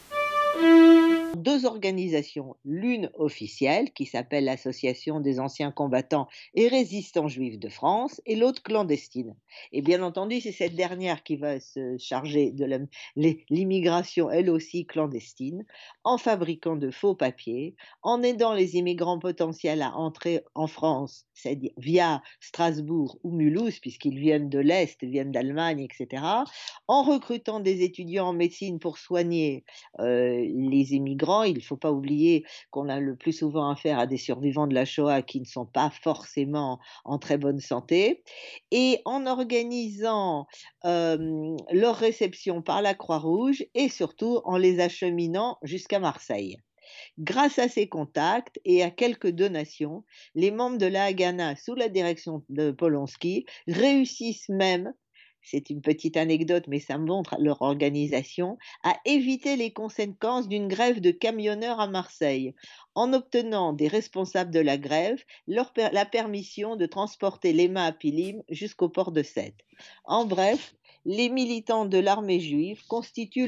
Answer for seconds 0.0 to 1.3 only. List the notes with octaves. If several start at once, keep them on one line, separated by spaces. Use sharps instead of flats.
D5
E4